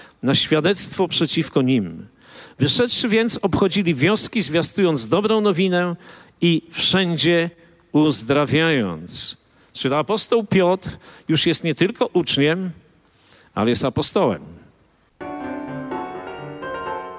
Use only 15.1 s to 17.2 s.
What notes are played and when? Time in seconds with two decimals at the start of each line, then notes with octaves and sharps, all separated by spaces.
15.21 F#2 D4 F#4
15.40 C4
15.44 F#2 D4
15.68 D3 C4
15.91 F#2 F#4 A4
16.15 F#2
16.26 G4 A#4
16.38 D3
16.61 F#2 C5
16.74 A#4
16.85 F#2 A4 C5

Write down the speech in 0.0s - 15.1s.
na świadectwo przeciwko nim. Wyszedłszy więc, obchodzili wioski, zwiastując dobrą nowinę i wszędzie uzdrawiając. Czyli apostoł Piotr już jest nie tylko uczniem, ale jest apostołem.